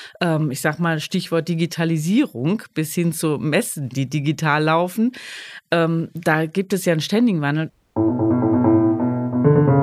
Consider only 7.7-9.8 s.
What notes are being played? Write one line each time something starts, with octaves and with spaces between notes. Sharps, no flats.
A2
B2
A2
B2
A2
B2
A2
B2
B2
D3
D3
C#3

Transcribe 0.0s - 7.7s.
Ähm, ich sag mal Stichwort Digitalisierung bis hin zu Messen, die digital laufen. Ähm, da gibt es ja einen ständigen Wandel.